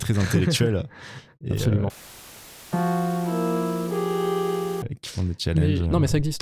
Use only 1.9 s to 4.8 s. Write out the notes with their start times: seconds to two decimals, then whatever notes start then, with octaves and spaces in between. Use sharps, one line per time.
2.73 F3 F#4
3.26 A#3 E4
3.89 G4 G#4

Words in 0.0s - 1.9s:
très intellectuels. et, Absolument.